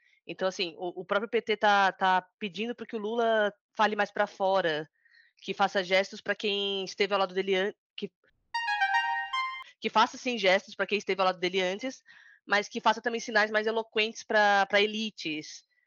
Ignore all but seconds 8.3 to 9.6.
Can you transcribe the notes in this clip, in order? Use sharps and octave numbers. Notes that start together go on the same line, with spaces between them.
A#5
G#5
G5
A#5
C6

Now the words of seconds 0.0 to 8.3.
Então, assim, o, o próprio PT tá, tá pedindo para que o Lula fale mais para fora, que faça gestos para quem esteve ao lado dele que,